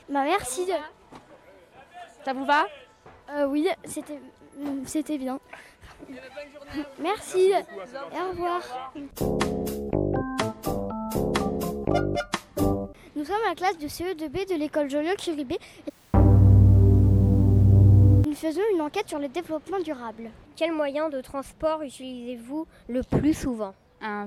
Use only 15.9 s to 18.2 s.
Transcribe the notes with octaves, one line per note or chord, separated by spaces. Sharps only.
B1 G2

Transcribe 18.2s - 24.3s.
nous faisons une enquête sur le développement durable. Quel moyen de transport utilisez-vous le plus souvent? Un